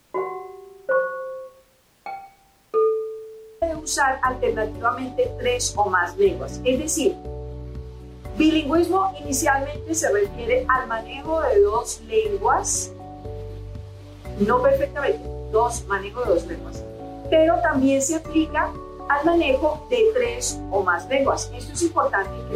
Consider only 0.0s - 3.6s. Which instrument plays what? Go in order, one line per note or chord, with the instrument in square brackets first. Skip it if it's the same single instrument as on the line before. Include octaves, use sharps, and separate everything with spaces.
[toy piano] F#4 G4 F#5
C5 C#6
G5
A4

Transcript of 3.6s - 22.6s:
de usar alternativamente tres o más lenguas. Es decir, bilingüismo inicialmente se refiere al manejo de dos lenguas, no perfectamente, dos, manejo de dos lenguas, pero también se aplica al manejo de tres o más lenguas. Esto es importante que